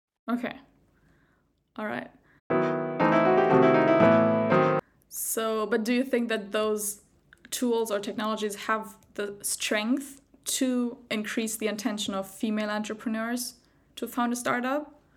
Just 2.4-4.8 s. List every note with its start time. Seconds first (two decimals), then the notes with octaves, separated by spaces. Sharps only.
2.50 D#3 F#3 B3 E4
3.00 E3 A3 C4 D#4
3.12 E4
3.25 F#4
3.38 G4
3.50 C3 D#3 A3 C4 F#4
3.63 E4
3.74 D#4
3.88 E4
4.00 A2 E3 B3 E4
4.50 D#3 F#3 C4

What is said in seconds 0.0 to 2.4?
Okay. All right.